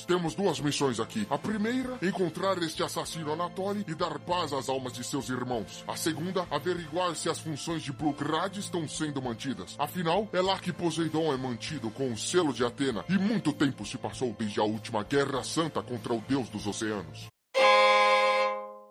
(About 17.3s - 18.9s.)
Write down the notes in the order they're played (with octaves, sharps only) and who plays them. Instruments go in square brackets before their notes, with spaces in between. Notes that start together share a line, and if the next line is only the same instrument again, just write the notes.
[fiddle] G#3 C5